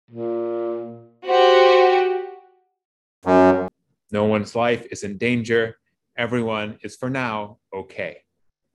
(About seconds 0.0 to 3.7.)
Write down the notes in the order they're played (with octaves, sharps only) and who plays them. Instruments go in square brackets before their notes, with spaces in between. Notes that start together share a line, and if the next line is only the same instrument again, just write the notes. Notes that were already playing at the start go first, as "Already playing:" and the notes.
[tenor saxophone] A#2
[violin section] F#4 G4 [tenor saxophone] C5
[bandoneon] F#2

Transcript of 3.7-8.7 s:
No one's life is in danger. Everyone is, for now, okay.